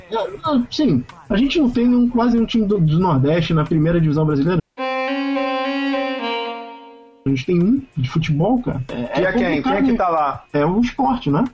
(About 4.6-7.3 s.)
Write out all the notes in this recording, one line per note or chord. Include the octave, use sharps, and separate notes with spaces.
C4
C#4
C4
C#4
C4
A#3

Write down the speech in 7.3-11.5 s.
A gente tem um de futebol, cara. É, Que é, quem? Quem é que tá lá? É o esporte, né?